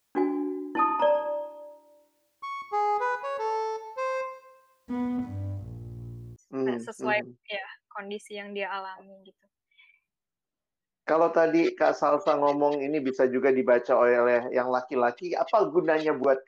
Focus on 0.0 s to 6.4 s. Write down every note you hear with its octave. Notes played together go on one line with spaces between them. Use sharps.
D4 F#4 G#5
E4 A5 D#6
D5 A#5
C#6
G#4
B4
C#5
A4
C5
B3
G2
A#1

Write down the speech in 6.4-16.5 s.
hmm. sesuai hmm. ya kondisi yang dia alami gitu kalau tadi Kak Salsa ngomong ini bisa juga dibaca oleh yang laki-laki, apa gunanya buat